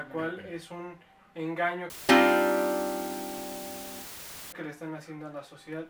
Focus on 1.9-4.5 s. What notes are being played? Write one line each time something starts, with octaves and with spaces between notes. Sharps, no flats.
G3 C4 D4 D#4 F4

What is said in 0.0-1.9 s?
cual es un engaño